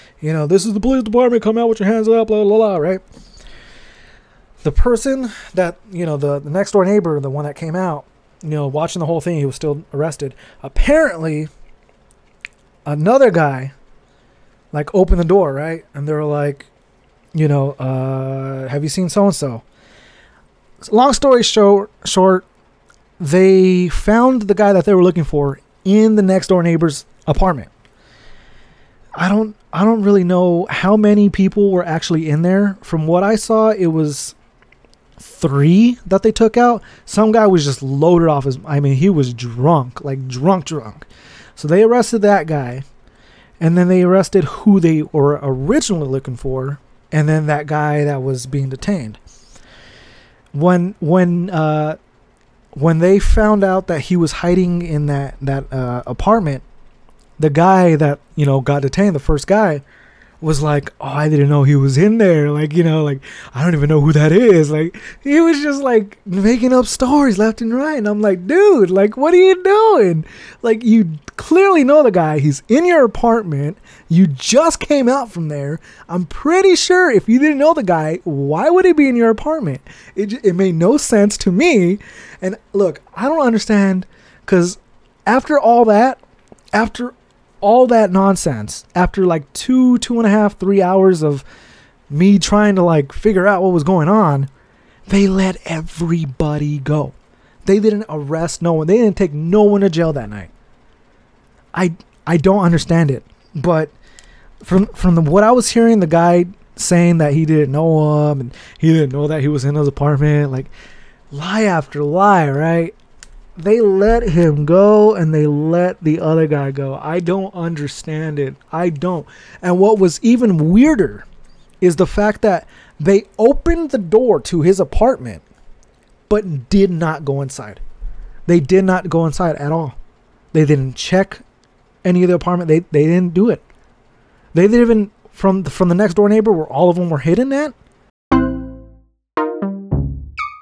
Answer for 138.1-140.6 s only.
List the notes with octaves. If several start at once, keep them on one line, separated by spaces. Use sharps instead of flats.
A1 C4 E4 C5 F#6
D#4 F4 A#4
G3
G#1 C#2
D6 D#6 C#7 D7